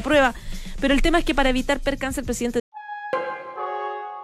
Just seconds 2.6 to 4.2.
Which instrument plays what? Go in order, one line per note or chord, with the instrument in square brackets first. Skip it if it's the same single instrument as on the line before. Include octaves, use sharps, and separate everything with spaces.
[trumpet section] G#5
[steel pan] C5
[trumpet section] F#4 G#4 C#5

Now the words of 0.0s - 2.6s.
aprueba, pero el tema es que para evitar percance el presidente